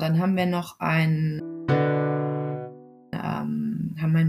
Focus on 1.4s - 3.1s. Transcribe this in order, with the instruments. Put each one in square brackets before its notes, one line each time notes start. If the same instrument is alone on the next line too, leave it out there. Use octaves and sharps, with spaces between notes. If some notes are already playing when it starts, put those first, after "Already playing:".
Already playing: [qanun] E3 D4
[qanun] B2 B3 D4 F#4 [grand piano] D3